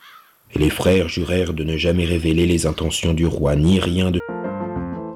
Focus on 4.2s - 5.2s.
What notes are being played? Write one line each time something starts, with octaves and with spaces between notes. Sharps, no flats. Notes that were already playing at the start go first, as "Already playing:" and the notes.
Already playing: A#4
F3 A3
G2 C5
F3 A3
F2
E3 A3